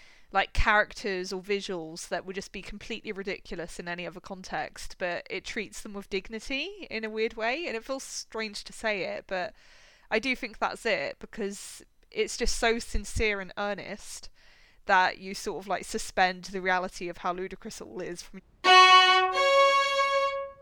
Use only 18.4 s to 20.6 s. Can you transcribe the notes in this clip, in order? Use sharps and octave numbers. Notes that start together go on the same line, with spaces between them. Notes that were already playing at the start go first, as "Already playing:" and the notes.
F#4
C#5